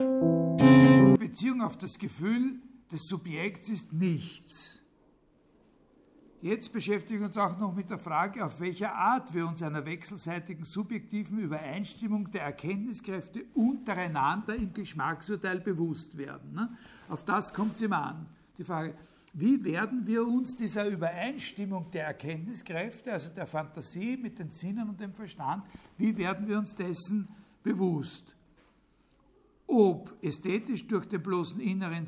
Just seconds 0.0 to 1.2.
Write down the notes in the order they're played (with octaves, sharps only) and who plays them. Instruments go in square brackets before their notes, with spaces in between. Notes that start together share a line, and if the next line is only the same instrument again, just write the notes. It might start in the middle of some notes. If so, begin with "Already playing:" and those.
Already playing: [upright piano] C4
E3
[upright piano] C#3 [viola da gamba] C4
[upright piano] G3